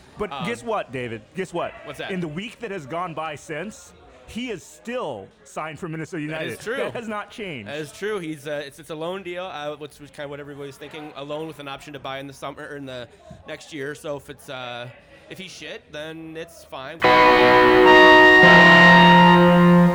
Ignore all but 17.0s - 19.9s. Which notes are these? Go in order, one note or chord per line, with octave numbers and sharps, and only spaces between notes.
D#4 F#4 B4
A#5
F3 F4 E5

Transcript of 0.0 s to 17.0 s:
But Um, guess what, David? Guess what? What's that? In the week that has gone by since, he is still signed for Minnesota United. is true. That has not changed. That is true. He's uh, it's it's a loan deal, uh, which was kind of what everybody's thinking. A loan with an option to buy in the summer or in the next year. So if it's uh, if he's shit, then it's fine.